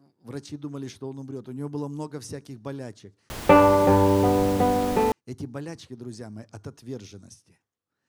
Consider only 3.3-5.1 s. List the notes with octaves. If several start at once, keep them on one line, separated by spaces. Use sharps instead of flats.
G2 D4
G2
B3
B3
A3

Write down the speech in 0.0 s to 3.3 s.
врачи думали, что он умрет. У него было много всяких болячек.